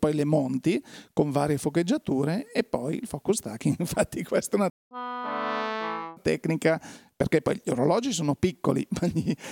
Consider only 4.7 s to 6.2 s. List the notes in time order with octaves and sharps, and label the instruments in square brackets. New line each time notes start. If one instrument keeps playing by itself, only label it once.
[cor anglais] B3
[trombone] D3 [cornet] A3
[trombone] E3